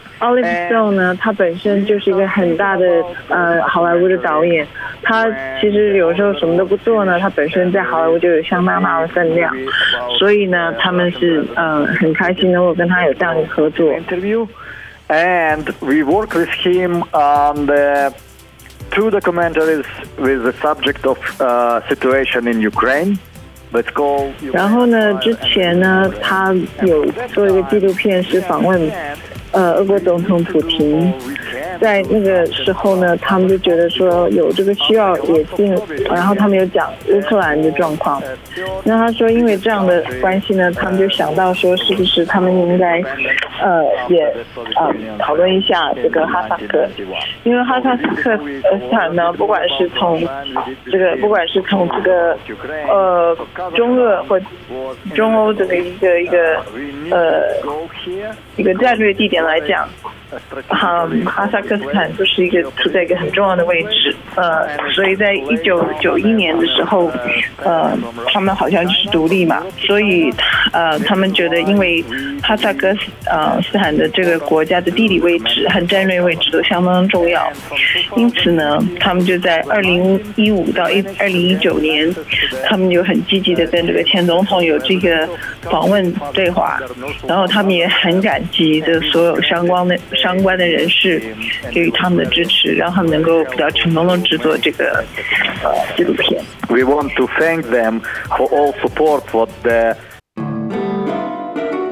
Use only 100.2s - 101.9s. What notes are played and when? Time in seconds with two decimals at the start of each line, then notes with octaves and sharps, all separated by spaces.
100.37 A2 D3
100.70 G3 A3 B3
101.06 D4 D#4 F4 B4 E5
101.56 D4 A#4 E5
101.72 D4 F#4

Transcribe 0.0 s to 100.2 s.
Olive Stone 呢，他本身就是一个很大的 呃好莱坞的导演，他其实有时候什么都不做呢，他本身在好莱坞就有相当大的分量，所以呢，他们是呃很开心能够跟他有这样的合作。Interview, and we work with him on the two documentaries with the subject of uh, situation in Ukraine. 然后呢，之前呢，他有做一个纪录片，是访问。呃，俄国总统普廷在那个时候呢，他们就觉得说有这个需要也进，然后他们有讲乌克兰的状况。那他说，因为这样的关系呢，他们就想到说，是不是他们应该呃也呃讨论一下这个哈萨克，因为哈萨克斯坦呢，不管是从这个不管是从这个呃中俄或中欧这个一个一个呃一个战略地点。来讲，哈哈萨克斯坦就是一个处在一个很重要的位置，呃，所以在一九九一年的时候，呃，他们好像就是独立嘛，所以呃，他们觉得因为哈萨克斯呃斯坦的这个国家的地理位置和战略位置都相当重要，因此呢，他们就在二零一五到一二零一九年，他们就很积极的跟这个前总统有这个访问对话，然后他们也很感激的所。相关的相关的人士给予他们的支持，让他们能够比较成功的制作这个呃纪录片。We want to thank them for all support what the